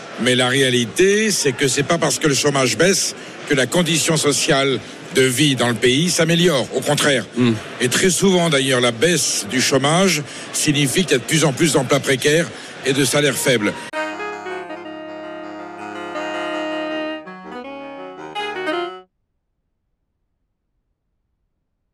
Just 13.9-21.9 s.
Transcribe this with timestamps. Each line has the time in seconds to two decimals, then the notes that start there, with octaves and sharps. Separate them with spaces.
13.93 G#2 D#4
14.12 F3
14.17 G#4
14.31 G#2
14.43 F#4
14.48 F3
14.67 G#2 D#4
14.74 F4
14.83 F3 D#4
15.04 G#2
15.23 F3
15.41 G#2
15.58 F3
15.78 G#2
15.95 F3
16.14 G#2 D#4
16.33 F3
16.51 G#2
16.69 F3
16.88 D#2
17.07 D#3
17.25 F#3
17.43 D#2
17.52 B3
17.61 D#2 C#4
17.80 D#3
17.98 F#3
18.16 D#2
18.35 D#2 G#4
18.53 D#3 F#4
18.67 D#4
18.72 F#3 F4